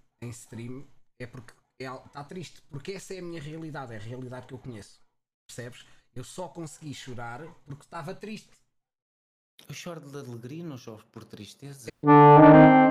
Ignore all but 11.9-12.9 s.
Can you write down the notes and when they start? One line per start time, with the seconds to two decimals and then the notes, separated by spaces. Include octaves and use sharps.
12.06 D3 D4
12.37 D#3 D4
12.53 C4